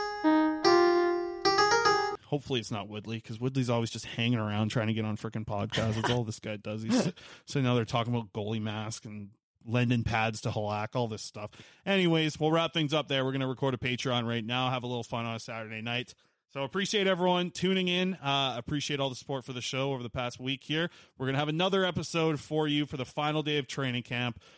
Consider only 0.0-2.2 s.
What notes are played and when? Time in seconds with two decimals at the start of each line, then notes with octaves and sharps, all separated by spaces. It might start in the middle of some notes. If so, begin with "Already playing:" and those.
Already playing: G#4
0.25 D#4
0.64 F4 G4
1.45 G4
1.58 G#4
1.71 A#4
1.85 G4 G#4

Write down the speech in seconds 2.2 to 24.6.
Hopefully, it's not Woodley because Woodley's always just hanging around trying to get on freaking podcasts. That's all this guy does. He's sit- sitting out there talking about goalie mask and lending pads to Halak, all this stuff. Anyways, we'll wrap things up there. We're gonna record a Patreon right now. Have a little fun on a Saturday night. So appreciate everyone tuning in. Uh, appreciate all the support for the show over the past week here. We're going to have another episode for you for the final day of training camp.